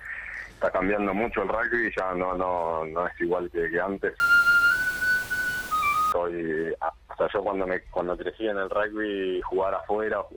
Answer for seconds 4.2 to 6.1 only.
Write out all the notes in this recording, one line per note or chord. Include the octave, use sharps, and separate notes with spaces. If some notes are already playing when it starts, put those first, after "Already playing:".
Already playing: F6
F#6
F#6
F#6
F#6
F#6
D#6
D6
D#6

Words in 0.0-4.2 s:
está cambiando mucho el rugby, ya no no no es igual que, que antes.